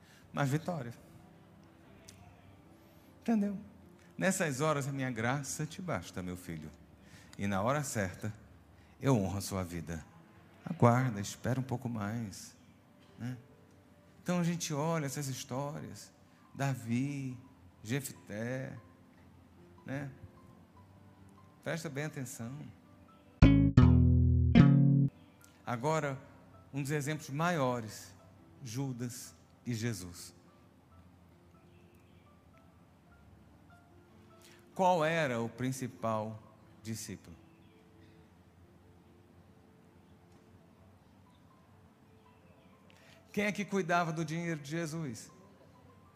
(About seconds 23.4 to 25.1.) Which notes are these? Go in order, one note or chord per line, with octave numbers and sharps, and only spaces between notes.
G#1 C4 C#4
E2 B2
C#3 F3 A#3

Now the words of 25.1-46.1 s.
Agora, um dos exemplos maiores, Judas e Jesus. Qual era o principal discípulo? Quem é que cuidava do dinheiro de Jesus?